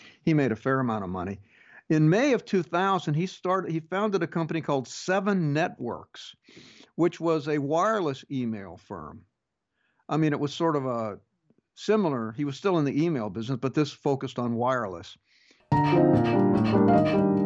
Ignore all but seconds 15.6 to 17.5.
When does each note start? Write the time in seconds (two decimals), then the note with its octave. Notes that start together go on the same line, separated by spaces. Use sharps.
15.72 D3 A#5
15.92 F3 C4 D#4
16.13 A#2
16.33 G3 D4
16.53 A2
16.73 G3 A#3 D4
16.88 F5
16.93 D#3 D#5
17.13 G3
17.18 D4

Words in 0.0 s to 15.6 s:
he made a fair amount of money. In May of 2000, he started he founded a company called Seven Networks, which was a wireless email firm. I mean, it was sort of a similar. He was still in the email business, but this focused on wireless.